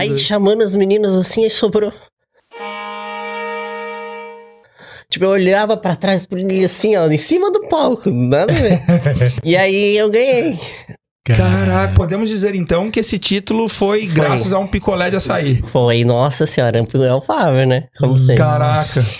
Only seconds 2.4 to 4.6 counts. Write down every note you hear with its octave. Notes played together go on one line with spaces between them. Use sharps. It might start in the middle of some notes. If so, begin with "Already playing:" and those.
G#3 A#4